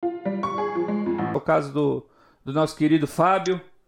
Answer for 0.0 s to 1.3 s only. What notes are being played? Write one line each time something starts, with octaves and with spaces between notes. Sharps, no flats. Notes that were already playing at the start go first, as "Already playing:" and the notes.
F4
G3
C#6
G#4
F3
G#3
F2
A1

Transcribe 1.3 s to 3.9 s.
o caso do, do nosso querido Fábio.